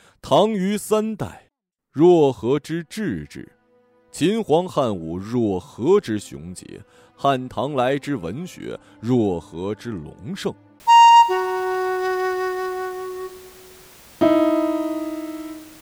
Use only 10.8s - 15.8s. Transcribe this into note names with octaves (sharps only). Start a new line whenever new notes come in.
A#5
F#4
D#4 E4